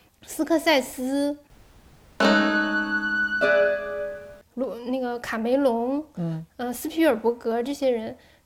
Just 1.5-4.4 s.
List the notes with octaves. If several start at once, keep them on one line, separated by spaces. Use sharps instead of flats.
G#3 A3 C#4 D#4 F#6
G#4 D5 E5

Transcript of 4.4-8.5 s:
鲁那个卡梅隆，嗯，呃，斯皮尔伯格这些人，